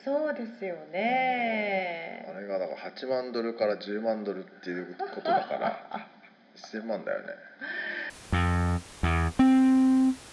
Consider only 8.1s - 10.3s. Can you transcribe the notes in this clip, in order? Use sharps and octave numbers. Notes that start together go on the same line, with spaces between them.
F2
E2
C4